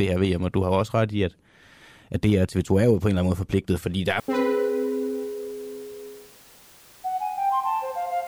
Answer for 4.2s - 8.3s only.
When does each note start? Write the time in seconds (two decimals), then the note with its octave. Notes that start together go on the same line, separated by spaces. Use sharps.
4.28 C4 G#4 B4
7.04 F#5
7.20 G#5
7.36 G5
7.52 C6
7.64 A5
7.82 C5
7.95 F5
8.10 F5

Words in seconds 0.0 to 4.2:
det her VM, og du har også ret i, at, at det er TV2 er jo på en eller anden måde forpligtet, fordi der er